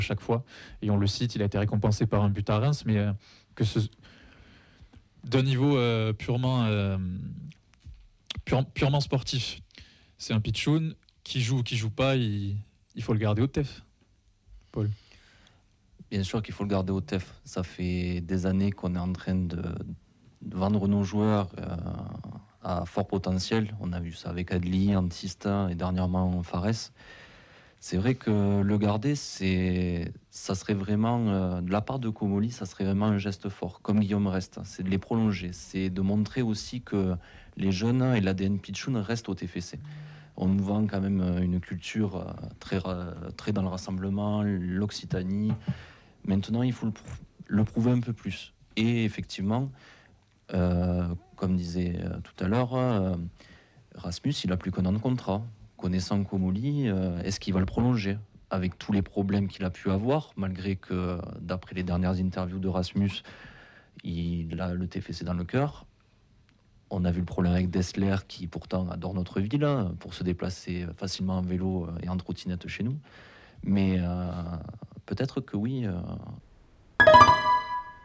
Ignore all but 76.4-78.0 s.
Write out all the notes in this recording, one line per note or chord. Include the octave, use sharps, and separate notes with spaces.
G#6
D#5
B5
D6
B5